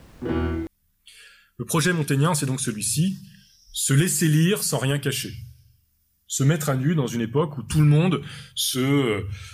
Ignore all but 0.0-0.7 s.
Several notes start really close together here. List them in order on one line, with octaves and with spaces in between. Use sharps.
B2 E3 E2